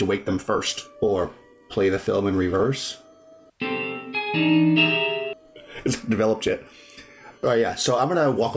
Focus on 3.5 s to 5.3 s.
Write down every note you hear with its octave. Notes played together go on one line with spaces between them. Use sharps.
C4 G4 A4
G#4 G#5
E3 D4 D#4
G4 G#4 E5 A#5